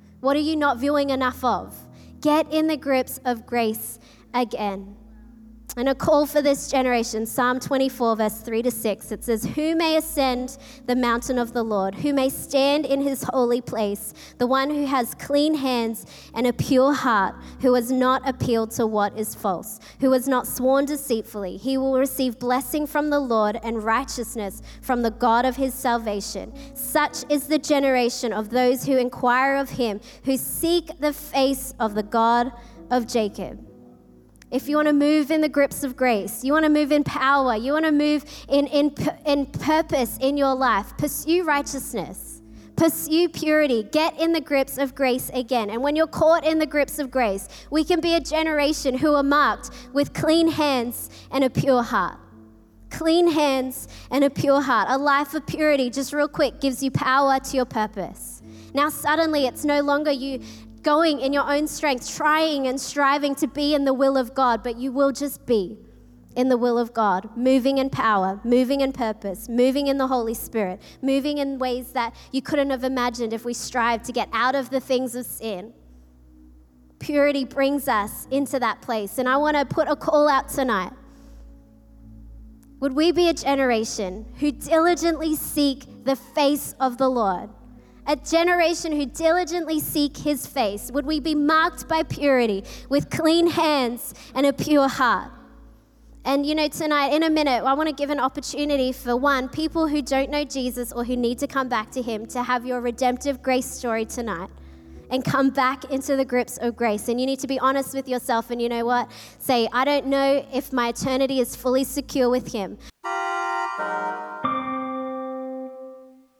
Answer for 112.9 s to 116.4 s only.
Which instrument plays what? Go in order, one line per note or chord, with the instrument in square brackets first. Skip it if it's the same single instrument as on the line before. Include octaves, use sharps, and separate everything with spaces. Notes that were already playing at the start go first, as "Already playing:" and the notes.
[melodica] F4 G4 A#5 B5
F#3 G#3 D#4 A#4
[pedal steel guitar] C4 D6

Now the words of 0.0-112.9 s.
What are you not viewing enough of? Get in the grips of grace again. And a call for this generation, Psalm 24, verse 3 to 6, it says, Who may ascend the mountain of the Lord? Who may stand in his holy place? The one who has clean hands and a pure heart, who has not appealed to what is false, who has not sworn deceitfully. He will receive blessing from the Lord and righteousness from the God of his salvation. Such is the generation of those who inquire of him, who seek the face of the God of Jacob if you want to move in the grips of grace, you want to move in power, you want to move in, in, in purpose in your life, pursue righteousness, pursue purity, get in the grips of grace again. And when you're caught in the grips of grace, we can be a generation who are marked with clean hands and a pure heart. Clean hands and a pure heart. A life of purity, just real quick, gives you power to your purpose. Now, suddenly, it's no longer you going in your own strength, trying and striving to be in the will of God, but you will just be in the will of God, moving in power, moving in purpose, moving in the Holy Spirit, moving in ways that you couldn't have imagined if we strive to get out of the things of sin. Purity brings us into that place. And I want to put a call out tonight. Would we be a generation who diligently seek the face of the Lord? A generation who diligently seek his face? Would we be marked by purity with clean hands and a pure heart? And you know, tonight, in a minute, I want to give an opportunity for one, people who don't know Jesus or who need to come back to him to have your redemptive grace story tonight and come back into the grips of grace. And you need to be honest with yourself and you know what? Say, I don't know if my eternity is fully secure with Him.